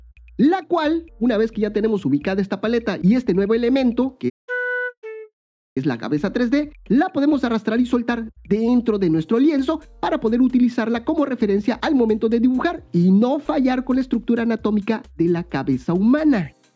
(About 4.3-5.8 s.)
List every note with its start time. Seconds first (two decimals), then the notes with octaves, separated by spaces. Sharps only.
4.48 B4
5.03 A4